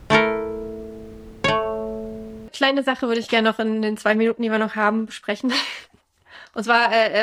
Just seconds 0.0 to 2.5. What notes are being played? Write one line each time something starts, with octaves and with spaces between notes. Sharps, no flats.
A3 E4 A4 A#4
A3 C#5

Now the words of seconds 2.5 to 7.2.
kleine Sache würde ich gerne noch in den zwei Minuten, die wir noch haben, besprechen. Und zwar äh,